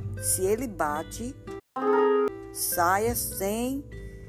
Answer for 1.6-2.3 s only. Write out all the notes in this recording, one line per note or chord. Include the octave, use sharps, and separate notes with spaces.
C4
G#4
A4
A#4
G#4